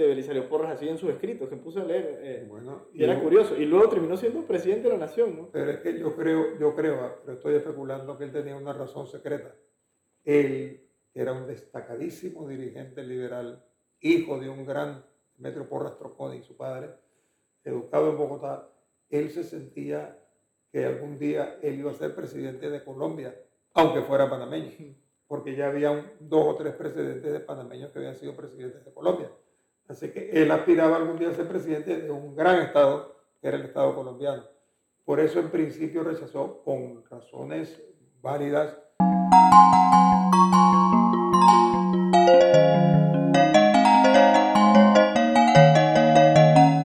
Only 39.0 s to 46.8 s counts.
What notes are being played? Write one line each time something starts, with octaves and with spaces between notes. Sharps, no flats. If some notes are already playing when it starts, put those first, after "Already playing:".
Already playing: F#3 C4 D#4 F5 G#5
F#3
C4 F#5 A#5
F#3 G#5 C6
F#3 F#5 A#5
F#3 G#5 C6
F#3
F4 A#5 C#6
F#3 G#5 C6
F#3
A#3
F4
F#3 C6
A#5
F4 G#5 C6
F#3
F4
F4 F5 G#5
C5
C#4
C5 D#5
D#3 C5 D#5
F#3
D#3
C#4
D#4 C#5 F5
G#3 D#5 F#5
C4 F5 G#5
F#5 A#5
C4
C5 D#5
D#4 C#5 F5
D#4 D#5 F#5
G#3 G#5 C6
G#3 C#5
D#4 C5 D#5
A#3 C#5 F5
A#3 F5 G#5
F#5
D#3 C#5 F5
D#4 D#5 F#5
A#3 C#5 F5
D#4 C#5 F5
D#3 D#5 F#5
C#4 F#5 A#5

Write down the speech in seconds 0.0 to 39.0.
Belisario Porras así en sus escritos, que puse a leer. Eh, bueno, y, era curioso. Y luego terminó siendo presidente de la nación, ¿no? Pero es que yo creo, yo creo, ah, pero estoy especulando que él tenía una razón secreta. Él, era un destacadísimo dirigente liberal, hijo de un gran Metro Porras Troconi, su padre, educado en Bogotá, él se sentía que algún día él iba a ser presidente de Colombia, aunque fuera panameño, porque ya había dos o tres presidentes de panameños que habían sido presidentes de Colombia. Así que él aspiraba algún día a ser presidente de un gran estado, que era el estado colombiano. Por eso en principio rechazó con razones válidas